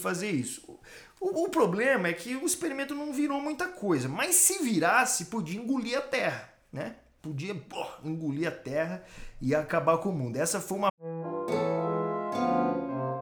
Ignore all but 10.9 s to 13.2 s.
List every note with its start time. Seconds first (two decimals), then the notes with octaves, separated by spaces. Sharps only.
11.01 E3
11.23 G2 F4
11.48 A2 E3 B3 A4
11.78 G#3 F4 E5
12.32 D2 F3 B3 C#4 F5
12.88 C3 A#3 C5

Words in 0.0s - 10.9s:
fazer isso. O, o, problema é que o experimento não virou muita coisa, mas se virasse, podia engolir a Terra, né? Podia pô, engolir a Terra e acabar com o mundo. Essa foi uma